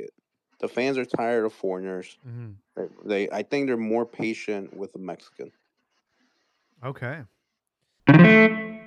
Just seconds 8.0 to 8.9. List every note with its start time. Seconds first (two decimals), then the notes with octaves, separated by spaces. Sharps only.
8.09 C#3
8.14 D#3
8.19 F3
8.24 A3